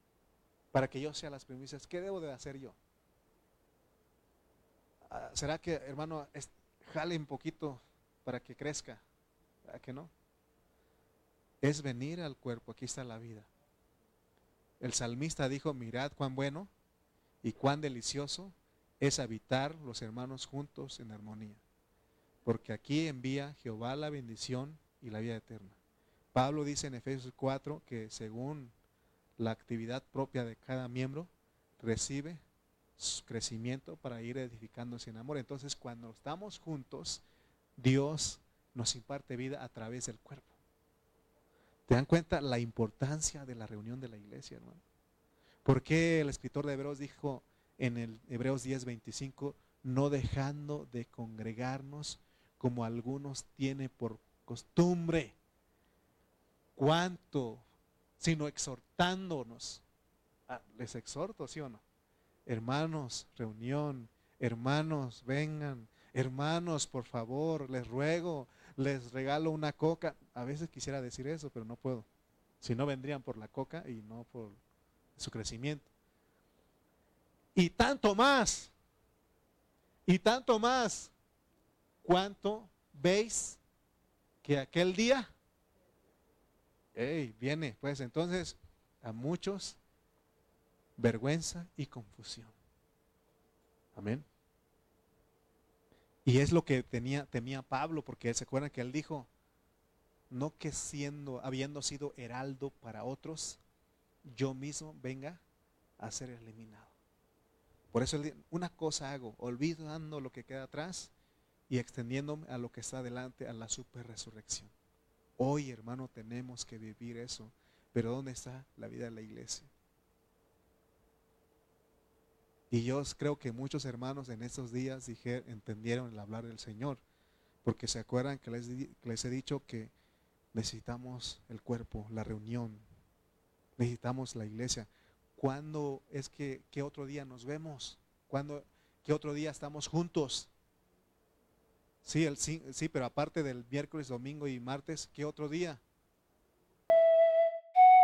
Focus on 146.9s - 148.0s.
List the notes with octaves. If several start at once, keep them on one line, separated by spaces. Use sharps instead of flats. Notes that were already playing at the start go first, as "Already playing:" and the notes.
Already playing: E5
F#5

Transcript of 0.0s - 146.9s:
Para que yo sea las primicias. ¿Qué debo de hacer yo? Ah, ¿Será que, hermano, jale un poquito para que crezca? ¿Verdad que no? Es venir al cuerpo, aquí está la vida. El salmista dijo, mirad cuán bueno y cuán delicioso es habitar los hermanos juntos en armonía. Porque aquí envía Jehová la bendición y la vida eterna. Pablo dice en Efesios 4 que según la actividad propia de cada miembro, recibe su crecimiento para ir edificándose en amor. Entonces cuando estamos juntos, Dios nos imparte vida a través del cuerpo. ¿Te dan cuenta la importancia de la reunión de la iglesia, hermano? ¿Por qué el escritor de Hebreos dijo en el Hebreos 10:25, no dejando de congregarnos como algunos tienen por costumbre? ¿Cuánto? Sino exhortándonos. Ah, les exhorto, ¿sí o no? Hermanos, reunión, hermanos, vengan, hermanos, por favor, les ruego, les regalo una coca. A veces quisiera decir eso, pero no puedo. Si no, vendrían por la coca y no por su crecimiento. Y tanto más, y tanto más, cuánto veis que aquel día, hey, viene, pues entonces a muchos vergüenza y confusión. Amén. Y es lo que tenía, temía Pablo, porque se acuerdan que él dijo, no que siendo, habiendo sido heraldo para otros, yo mismo venga a ser eliminado. Por eso una cosa hago, olvidando lo que queda atrás y extendiéndome a lo que está delante, a la super resurrección. Hoy, hermano, tenemos que vivir eso. Pero ¿dónde está la vida de la iglesia? Y yo creo que muchos hermanos en estos días dijeron, entendieron el hablar del Señor, porque se acuerdan que les he dicho que necesitamos el cuerpo, la reunión, necesitamos la iglesia. ¿Cuándo es que qué otro día nos vemos? ¿Cuándo, qué otro día estamos juntos? Sí, el, sí, pero aparte del miércoles, domingo y martes, ¿qué otro día?